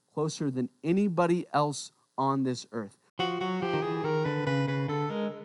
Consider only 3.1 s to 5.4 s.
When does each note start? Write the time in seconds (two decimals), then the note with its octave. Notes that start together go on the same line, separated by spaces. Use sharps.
3.19 F3 F#4
3.41 F#3 F#4
3.62 F3 G4
3.73 D#3
3.82 E3 G#4
4.04 D#3 A#4
4.25 D3 B4
4.47 C#3 B4
4.68 C#3 B4
4.88 D3 A4
5.10 G#3 A#4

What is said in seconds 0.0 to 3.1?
closer than anybody else on this earth.